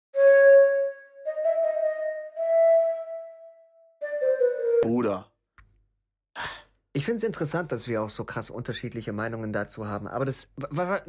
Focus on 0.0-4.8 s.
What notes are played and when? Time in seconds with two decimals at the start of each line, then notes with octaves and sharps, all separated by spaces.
0.15 C#5
1.26 D#5
1.44 E5
1.63 D#5
1.81 D#5
2.37 E5
4.02 D5
4.21 C5
4.39 B4
4.58 A#4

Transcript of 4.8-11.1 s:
Bruder. ich finde es interessant, dass wir auch so krass unterschiedliche Meinungen dazu haben. Aber das war